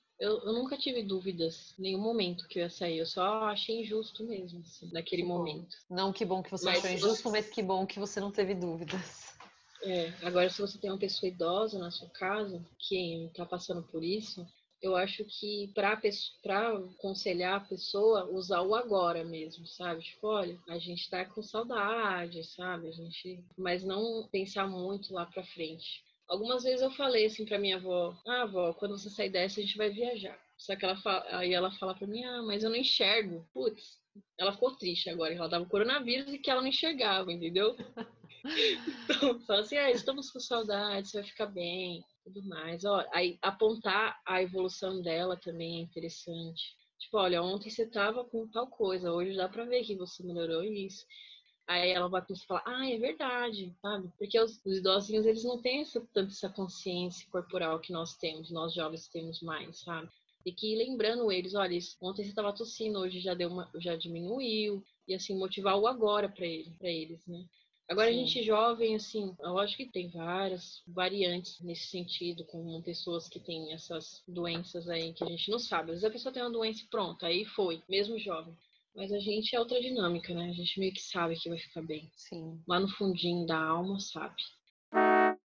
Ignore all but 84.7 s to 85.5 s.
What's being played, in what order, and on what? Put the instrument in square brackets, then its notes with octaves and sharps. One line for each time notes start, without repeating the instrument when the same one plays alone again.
[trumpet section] A3 D#4 F#4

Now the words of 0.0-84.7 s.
Eu, eu, nunca tive dúvidas nenhum momento que eu ia sair. Eu só achei injusto mesmo, assim, naquele momento. Não, que bom que você mas achou injusto, você... mas que bom que você não teve dúvidas. É, agora se você tem uma pessoa idosa na sua casa que está passando por isso, eu acho que para aconselhar a pessoa, usar o agora mesmo, sabe? Tipo, olha, a gente tá com saudade, sabe? A gente, mas não pensar muito lá para frente. Algumas vezes eu falei assim para minha avó: "Ah, avó, quando você sair dessa, a gente vai viajar". Só que ela fala, aí ela fala para mim: "Ah, mas eu não enxergo". Putz, ela ficou triste agora, ela tava com coronavírus e que ela não enxergava, entendeu? então, fala assim: "Ah, estamos com saudade, você vai ficar bem" tudo mais. Ó, aí apontar a evolução dela também é interessante. Tipo, olha, ontem você tava com tal coisa, hoje dá pra ver que você melhorou isso. Aí ela vai pensar falar, ah, é verdade, sabe? Porque os, os idosinhos, eles não têm essa, tanto essa consciência corporal que nós temos, nós jovens temos mais, sabe? E que lembrando eles, olha, ontem você estava tossindo, hoje já deu uma, já diminuiu, e assim, motivar o agora para ele, para eles, né? Agora Sim. a gente jovem, assim, eu acho que tem várias variantes nesse sentido, com pessoas que têm essas doenças aí que a gente não sabe. Às vezes a pessoa tem uma doença pronta, aí foi, mesmo jovem. Mas a gente é outra dinâmica, né? A gente meio que sabe que vai ficar bem. Sim. Lá no fundinho da alma, sabe?